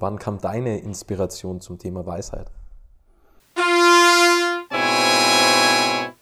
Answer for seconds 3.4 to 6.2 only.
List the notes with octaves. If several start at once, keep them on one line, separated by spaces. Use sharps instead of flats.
F4
G#2 B2 C4 E4 C#5 G#5